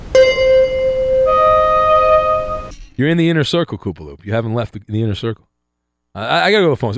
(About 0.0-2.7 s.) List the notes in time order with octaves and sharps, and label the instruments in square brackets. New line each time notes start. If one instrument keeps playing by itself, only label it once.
[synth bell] C5
[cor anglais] D#5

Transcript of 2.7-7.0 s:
You're in the inner circle, Koopa Loop. You haven't left the, the inner circle. Uh, I, I gotta go to the phones.